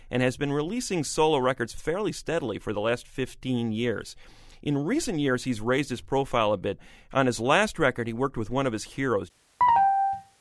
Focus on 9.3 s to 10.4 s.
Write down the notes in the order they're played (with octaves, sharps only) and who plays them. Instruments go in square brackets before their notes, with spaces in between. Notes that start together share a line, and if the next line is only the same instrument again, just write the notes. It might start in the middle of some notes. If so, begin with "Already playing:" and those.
[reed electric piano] B5
A#5
G5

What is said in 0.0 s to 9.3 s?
and has been releasing solo records fairly steadily for the last 15 years. In recent years, he's raised his profile a bit. On his last record, he worked with one of his heroes.